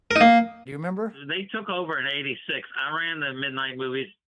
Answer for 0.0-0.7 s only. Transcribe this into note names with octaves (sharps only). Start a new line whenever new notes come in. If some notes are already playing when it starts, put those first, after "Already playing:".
A#4
D#4
A#3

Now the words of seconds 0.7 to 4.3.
Do you remember? They took over in '86. I ran the midnight movies